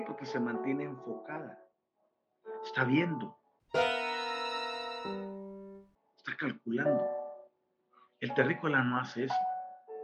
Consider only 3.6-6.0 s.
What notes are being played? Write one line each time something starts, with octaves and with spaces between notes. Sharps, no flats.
B3 A#4 E5 F5 A#5 E6
G3